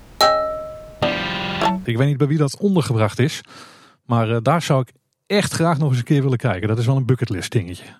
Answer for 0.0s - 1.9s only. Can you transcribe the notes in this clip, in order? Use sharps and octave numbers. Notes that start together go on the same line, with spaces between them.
C#3 D#5 G5 G#5 E6
F3 G3 B3 D4 E4
E4 C#5 A5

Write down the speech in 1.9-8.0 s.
Ik weet niet bij wie dat ondergebracht is. Maar daar zou ik echt graag nog eens een keer willen kijken. Dat is wel een bucketlist dingetje.